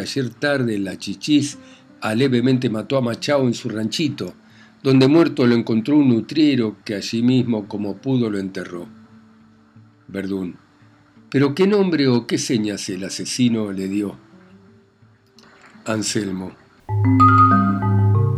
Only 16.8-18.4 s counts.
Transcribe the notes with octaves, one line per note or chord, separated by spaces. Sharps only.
G#2
C4
G#2 D#6
F6
G#2 D#6
G3
D4
G#2
G#2
C3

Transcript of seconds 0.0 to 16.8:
ayer tarde en la chichís alevemente mató a Machao en su ranchito, donde muerto lo encontró un nutriero que allí mismo como pudo lo enterró. Verdún. ¿Pero qué nombre o qué señas el asesino le dio? Anselmo.